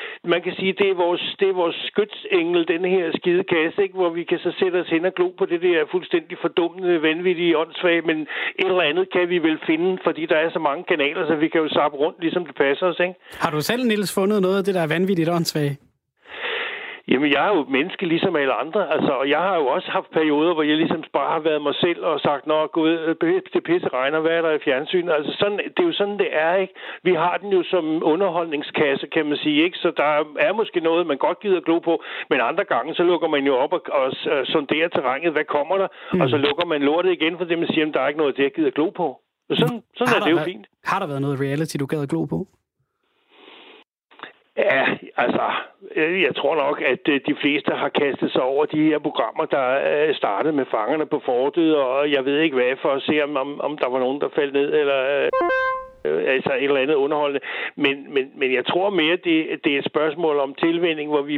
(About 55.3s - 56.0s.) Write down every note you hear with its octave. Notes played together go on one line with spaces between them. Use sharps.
C5
F4
C5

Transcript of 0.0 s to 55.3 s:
man kan sige, det er vores, det er vores skytsengel, den her skide kasse, ikke? hvor vi kan så sætte os hen og glo på det der fuldstændig fordummende, vanvittige åndssvag, men et eller andet kan vi vel finde, fordi der er så mange kanaler, så vi kan jo sappe rundt, ligesom det passer os. Ikke? Har du selv, Niels, fundet noget af det, der er vanvittigt åndssvagt? Jamen, jeg er jo et menneske ligesom alle andre, altså, og jeg har jo også haft perioder, hvor jeg ligesom bare har været mig selv og sagt, nå, gud, det pisse regner, hvad er der i fjernsyn? Altså, sådan, det er jo sådan, det er, ikke? Vi har den jo som underholdningskasse, kan man sige, ikke? Så der er måske noget, man godt gider glo på, men andre gange, så lukker man jo op og, og sonderer terrænet, hvad kommer der? Mm. Og så lukker man lortet igen, for det man siger, at der er ikke noget, det jeg gider glo på. Så sådan, sådan er det jo været, fint. Har der været noget reality, du gad glo på? Ja, altså, øh, jeg tror nok, at øh, de fleste har kastet sig over de her programmer, der startede med fangerne på fortet, og jeg ved ikke hvad, for at se, om, om, der var nogen, der faldt ned, eller